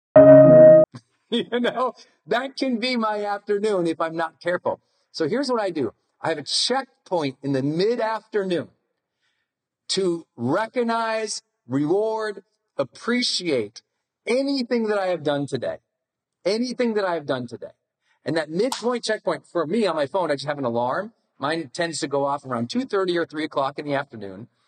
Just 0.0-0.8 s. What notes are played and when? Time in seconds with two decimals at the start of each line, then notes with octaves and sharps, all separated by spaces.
0.16 C#3 D#5
0.44 E3 B3